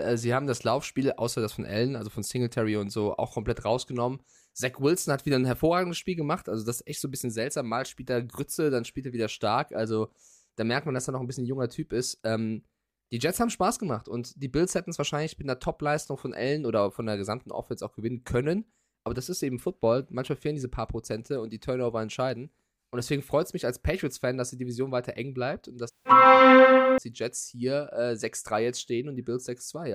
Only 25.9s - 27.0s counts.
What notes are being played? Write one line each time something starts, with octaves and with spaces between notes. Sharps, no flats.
C4 B5 C#6 E6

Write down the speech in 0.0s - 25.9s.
Äh, Sie haben das Laufspiel, außer das von Allen, also von Singletary und so, auch komplett rausgenommen. Zach Wilson hat wieder ein hervorragendes Spiel gemacht. Also das ist echt so ein bisschen seltsam. Mal spielt er Grütze, dann spielt er wieder stark. Also da merkt man, dass er noch ein bisschen junger Typ ist. Ähm, die Jets haben Spaß gemacht und die Bills hätten es wahrscheinlich mit einer Top-Leistung von Allen oder von der gesamten Offense auch gewinnen können. Aber das ist eben Football. Manchmal fehlen diese paar Prozente und die Turnover entscheiden. Und deswegen freut es mich als Patriots-Fan, dass die Division weiter eng bleibt und dass